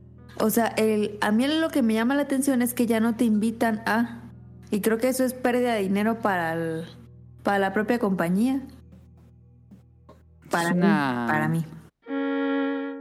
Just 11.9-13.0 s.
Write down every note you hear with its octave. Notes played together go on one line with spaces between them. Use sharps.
C#4 A#4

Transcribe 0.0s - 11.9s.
O sea, el, a mí lo que me llama la atención es que ya no te invitan a... Y creo que eso es pérdida de dinero para, el- para la propia compañía. Para Es mí, para mí.